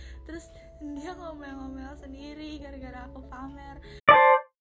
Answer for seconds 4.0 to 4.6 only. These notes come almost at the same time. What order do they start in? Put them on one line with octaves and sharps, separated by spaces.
D5 A5 C5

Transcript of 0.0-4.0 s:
Terus dia ngomel-ngomel sendiri Gara-gara aku pamer.